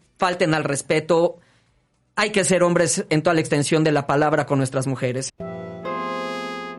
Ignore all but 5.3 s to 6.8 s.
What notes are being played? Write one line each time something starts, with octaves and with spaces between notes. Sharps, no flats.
G2 A#2 F3 G4 B4 E5
A3 B3 C4 F4 G#4 C5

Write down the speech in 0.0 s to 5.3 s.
falten al respeto. Hay que ser hombres en toda la extensión de la palabra con nuestras mujeres.